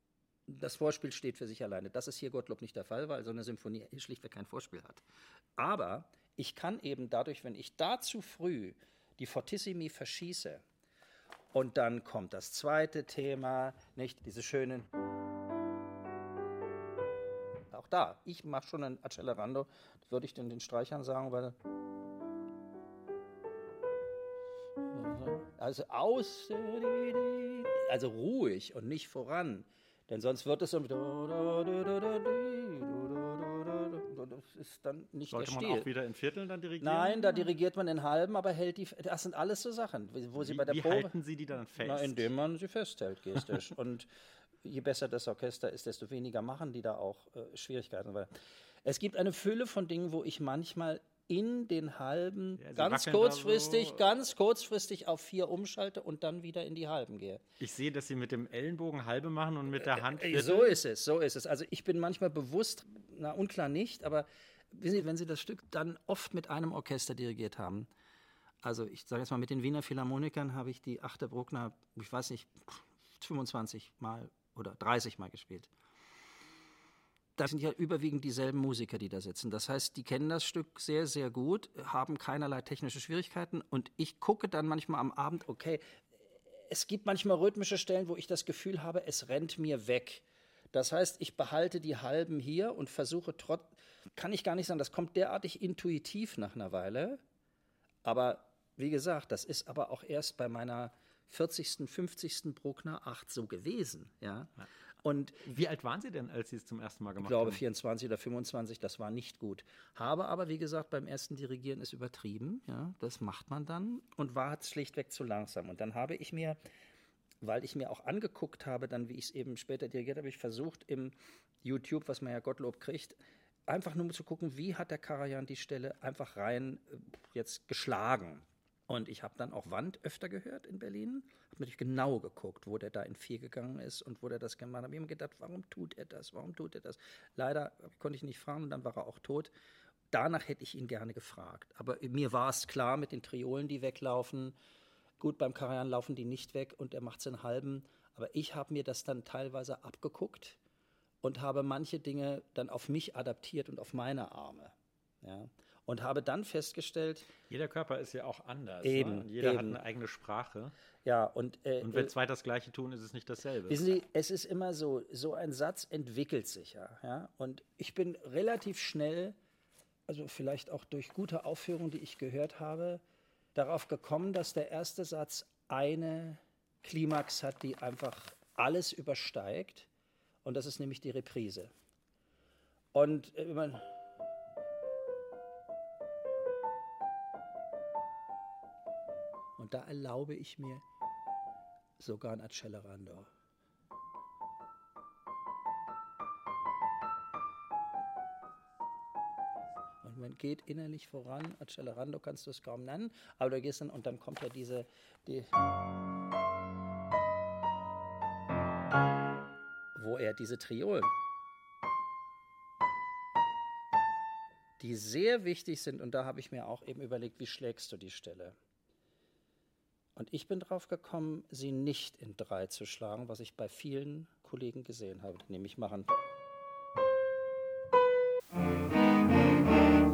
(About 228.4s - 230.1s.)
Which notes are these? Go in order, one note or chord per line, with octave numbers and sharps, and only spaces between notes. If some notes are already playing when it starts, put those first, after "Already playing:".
F2 D3 F3
D#3 G#3 B3 D#4
F2 C#3 F3 A#3 D4
D#2 D#3 F#3 A3 D4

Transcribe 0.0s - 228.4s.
Das Vorspiel steht für sich alleine. Das ist hier Gottlob nicht der Fall, weil so eine Symphonie schlichtweg kein Vorspiel hat. Aber ich kann eben dadurch, wenn ich da zu früh die Fortissimi verschieße, und dann kommt das zweite Thema, nicht diese schönen. Auch da, ich mache schon ein Accelerando, würde ich den, den Streichern sagen, weil. Also aus, also ruhig und nicht voran, denn sonst wird es so. Das ist dann nicht Sollte man auch wieder in Vierteln dann dirigieren? Nein, da dirigiert man in halben, aber hält die. Das sind alles so Sachen, wo sie Wie, bei der wie Probe. halten Sie die dann fest? Na, indem man sie festhält, gestisch. Und je besser das Orchester ist, desto weniger machen die da auch äh, Schwierigkeiten. Weil es gibt eine Fülle von Dingen, wo ich manchmal in den halben Ja, ganz kurzfristig, so. ganz kurzfristig auf vier umschalte und dann wieder in die halben gehe. ich sehe, dass Sie mit dem Ellenbogen halbe machen und mit der Hand Ey, Viertel. so ist es, so ist es. Also ich bin manchmal bewusst, na unklar nicht, aber wissen Sie, wenn Sie das Stück dann oft mit einem Orchester dirigiert haben, also ich sage jetzt mal, mit den Wiener Philharmonikern habe ich die achte Bruckner, ich weiß nicht, 25 Mal oder 30 Mal gespielt. Das sind ja überwiegend dieselben Musiker, die da sitzen. Das heißt, die kennen das Stück sehr, sehr gut, haben keinerlei technische Schwierigkeiten und ich gucke dann manchmal am Abend, okay, es gibt manchmal rhythmische Stellen, wo ich das Gefühl habe, es rennt mir weg. Das heißt, ich behalte die Halben hier und versuche trotz, kann ich gar nicht sagen, das kommt derartig intuitiv nach einer Weile. Aber wie gesagt, das ist aber auch erst bei meiner 40., 50. Bruckner 8 so gewesen. Ja? Und Wie alt waren Sie denn, als Sie es zum ersten Mal ich gemacht glaube haben? 24 oder 25, das war nicht gut. Habe aber, wie gesagt, beim ersten Dirigieren ist übertrieben. Ja, das macht man dann und war schlichtweg zu langsam. Und dann habe ich mir, weil ich mir auch angeguckt habe, dann wie ich es eben später dirigiert habe, ich versucht im YouTube, was man ja Gottlob kriegt, einfach nur zu gucken, wie hat der Karajan die Stelle einfach rein äh, jetzt geschlagen. Und ich habe dann auch Wand öfter gehört in Berlin. Habe natürlich genau geguckt, wo der da in vier gegangen ist und wo der das gemacht hat. Habe mir gedacht, warum tut er das? Warum tut er das? Leider konnte ich nicht fragen und dann war er auch tot. danach hätte ich ihn gerne gefragt. Aber mir war es klar mit den Triolen, die weglaufen. Gut, beim Karajan laufen die nicht weg und er macht es in halben. Aber ich habe mir das dann teilweise abgeguckt und habe manche Dinge dann auf mich adaptiert und auf meine Arme. Ja. Und habe dann festgestellt. Jeder Körper ist ja auch anders. Eben. Ne? Jeder eben. hat eine eigene Sprache. Ja, und. Äh, und wenn zwei das Gleiche tun, ist es nicht dasselbe. Wissen Sie, es ist immer so, so ein Satz entwickelt sich ja. ja? Und ich bin relativ schnell, also vielleicht auch durch gute Aufführungen, die ich gehört habe, darauf gekommen, dass der erste Satz eine Klimax hat, die einfach alles übersteigt. Und das ist nämlich die Reprise. Und äh, wenn man. Und da erlaube ich mir sogar ein Accelerando. Und man geht innerlich voran. Accelerando kannst du es kaum nennen, aber du gehst dann und dann kommt ja diese. Die wo er diese Triolen, die sehr wichtig sind, und da habe ich mir auch eben überlegt, wie schlägst du die Stelle? Und ich bin drauf gekommen, sie nicht in drei zu schlagen, was ich bei vielen Kollegen gesehen habe, die nämlich machen.